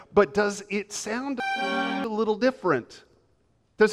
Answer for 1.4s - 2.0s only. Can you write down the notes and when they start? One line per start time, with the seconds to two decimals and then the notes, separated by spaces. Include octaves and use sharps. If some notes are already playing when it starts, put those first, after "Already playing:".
Already playing: G5
1.57 G3 A#3 C#4